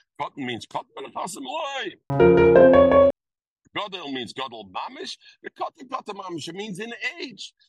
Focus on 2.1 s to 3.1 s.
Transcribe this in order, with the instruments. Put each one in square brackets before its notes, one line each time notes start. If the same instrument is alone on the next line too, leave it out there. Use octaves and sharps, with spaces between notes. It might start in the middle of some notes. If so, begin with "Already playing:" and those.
Already playing: [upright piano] C#3
F3 A#4
A#4
C4 C5
C#5
C#5